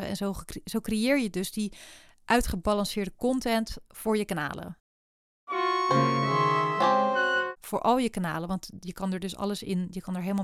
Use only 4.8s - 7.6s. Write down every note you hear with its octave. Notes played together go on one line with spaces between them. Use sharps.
F4 F#4 C#6
C#3 A#3 F4 C5
D#3 G#4 E5 C6
G#3 C4 C#4 G4 C5
F#4 F#6